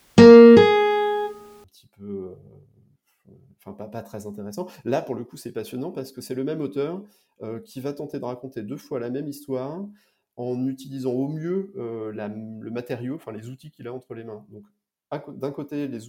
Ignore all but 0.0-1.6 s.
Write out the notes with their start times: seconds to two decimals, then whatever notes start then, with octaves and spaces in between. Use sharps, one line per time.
0.18 A#3
0.57 G#4